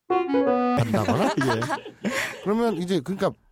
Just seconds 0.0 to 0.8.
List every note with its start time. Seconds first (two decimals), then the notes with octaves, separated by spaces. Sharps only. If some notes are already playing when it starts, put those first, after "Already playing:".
0.10 F4 F#4
0.28 C#4
0.34 B4
0.40 C#5
0.46 B3 B4